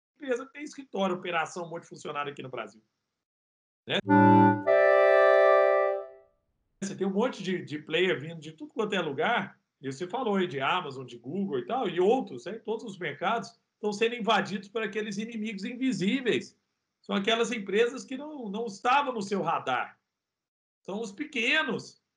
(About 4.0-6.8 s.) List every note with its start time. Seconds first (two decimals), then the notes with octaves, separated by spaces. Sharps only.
4.06 A2 G3 D4 G4
4.67 G4 C5 D5 E5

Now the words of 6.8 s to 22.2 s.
Você tem um monte de, de player vindo de tudo quanto é lugar, e você falou aí de Amazon, de Google e tal, e outros, né? todos os mercados estão sendo invadidos por aqueles inimigos invisíveis São aquelas empresas que não, não estavam no seu radar. São os pequenos